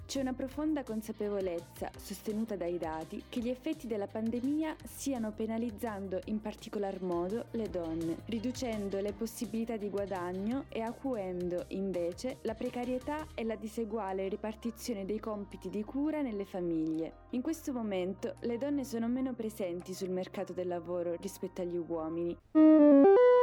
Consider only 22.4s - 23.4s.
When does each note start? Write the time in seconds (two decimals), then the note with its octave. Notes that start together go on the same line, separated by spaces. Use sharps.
22.55 D#4
22.79 D4
22.92 C#4
23.04 G4
23.16 B4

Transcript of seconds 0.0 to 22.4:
C'è una profonda consapevolezza, sostenuta dai dati, che gli effetti della pandemia stiano penalizzando in particolar modo le donne, riducendo le possibilità di guadagno e acuendo invece la precarietà e la diseguale ripartizione dei compiti di cura nelle famiglie. In questo momento le donne sono meno presenti sul mercato del lavoro rispetto agli uomini